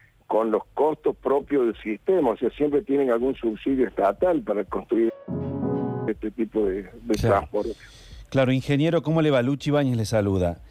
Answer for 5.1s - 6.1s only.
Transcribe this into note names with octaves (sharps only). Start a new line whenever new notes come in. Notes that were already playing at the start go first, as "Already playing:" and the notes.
Already playing: C#5
F#2 C#3 G#3
B2 G#3 B3